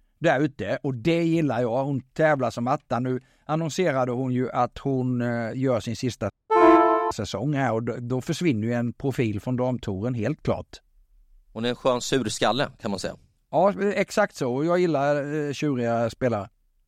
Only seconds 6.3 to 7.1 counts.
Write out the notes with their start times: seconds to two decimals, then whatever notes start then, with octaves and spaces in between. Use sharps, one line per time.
6.51 A4
6.56 F4
6.60 E4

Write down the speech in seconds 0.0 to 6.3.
där ute och det gillar jag. Hon tävlar som attan. Nu annonserade hon ju att hon eh, gör sin sista